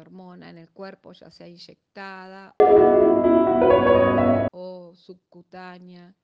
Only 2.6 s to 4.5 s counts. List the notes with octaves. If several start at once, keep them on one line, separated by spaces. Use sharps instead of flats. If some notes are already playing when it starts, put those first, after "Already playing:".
Already playing: F#4 G#4 D#5 F#5
E4
F#4
E4
E4
F#4
B4
C#5
C#5
D#5
E5